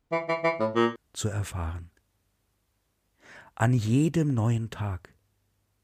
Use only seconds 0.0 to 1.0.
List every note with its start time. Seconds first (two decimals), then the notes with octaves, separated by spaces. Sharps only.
0.12 E3
0.29 E3
0.44 E3
0.60 A2
0.75 A#2